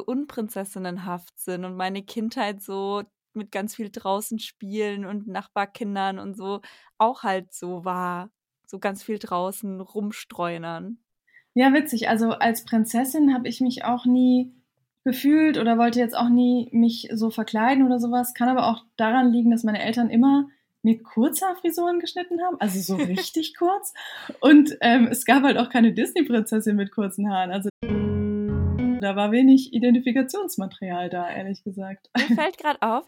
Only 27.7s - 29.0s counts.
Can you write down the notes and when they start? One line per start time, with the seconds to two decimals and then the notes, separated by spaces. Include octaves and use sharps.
27.83 A#3
27.89 F#2 C#3 G#3
28.48 F2 C#3
28.79 B3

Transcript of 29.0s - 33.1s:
da war wenig Identifikationsmaterial da, ehrlich gesagt. Mir fällt gerade auf,